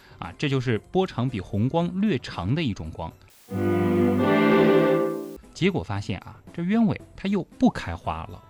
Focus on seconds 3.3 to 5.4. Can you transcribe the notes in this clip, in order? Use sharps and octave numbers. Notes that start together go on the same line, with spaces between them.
G2 F3 B3
E3 A3 D4 G4 C5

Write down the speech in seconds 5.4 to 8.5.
结果发现啊，这鸢尾它又不开花了。